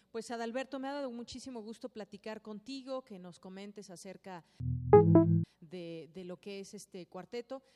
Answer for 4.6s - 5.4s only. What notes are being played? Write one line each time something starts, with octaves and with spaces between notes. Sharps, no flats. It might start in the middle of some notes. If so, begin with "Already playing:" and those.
Already playing: E2 B2
G#2 E3 G#4
E4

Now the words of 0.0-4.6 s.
Pues Adalberto, me ha dado muchísimo gusto platicar contigo, que nos comentes acerca